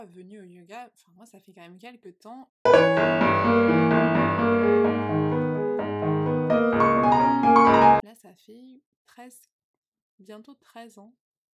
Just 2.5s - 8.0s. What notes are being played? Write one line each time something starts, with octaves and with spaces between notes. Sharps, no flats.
B4
E3 C#5
G1
G2
A#3
E3
G1
G2
A#3
G#3
G#2
D#3
B3
G#3
G#2
D#3
B3
A#3 D#5
C#2
C#6
B2
G#5
A#5
C#4
A#3 G#5
C#6
C#2 B5
A#5
G#5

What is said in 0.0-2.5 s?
venue au yoga. Enfin, moi, ça fait quand même quelques temps.